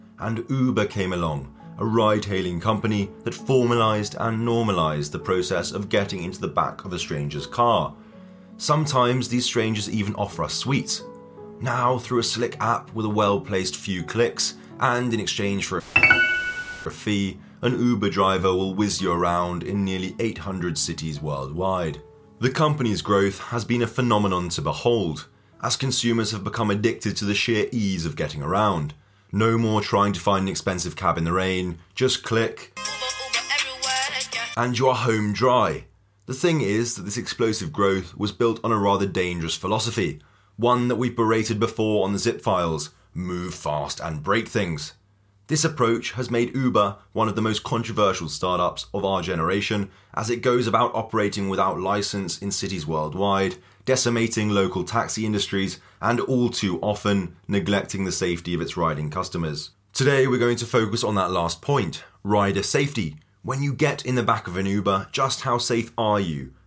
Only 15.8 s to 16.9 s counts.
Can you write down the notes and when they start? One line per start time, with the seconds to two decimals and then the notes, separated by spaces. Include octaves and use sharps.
15.96 E7
16.03 C#7
16.10 F#6